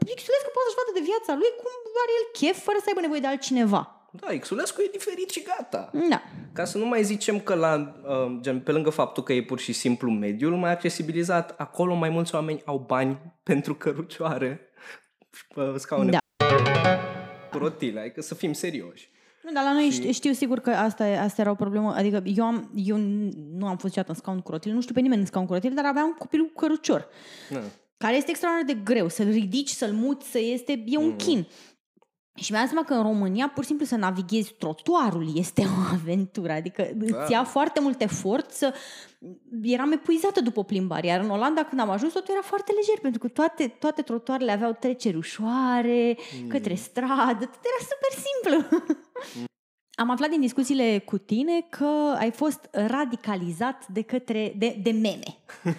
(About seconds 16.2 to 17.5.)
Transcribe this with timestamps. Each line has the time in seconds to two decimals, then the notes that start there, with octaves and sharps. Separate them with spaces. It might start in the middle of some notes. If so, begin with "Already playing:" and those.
16.40 D3
16.50 C#3
16.58 B2
16.66 C#3
16.75 E3
16.84 F#3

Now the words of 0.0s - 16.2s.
Xulescu poate să-și vadă de viața lui cum are el chef, fără să aibă nevoie de altcineva. Da, Xulescu e diferit și gata. Da. Ca să nu mai zicem că la, uh, gen, pe lângă faptul că e pur și simplu mediul mai accesibilizat, acolo mai mulți oameni au bani pentru cărucioare scaune da.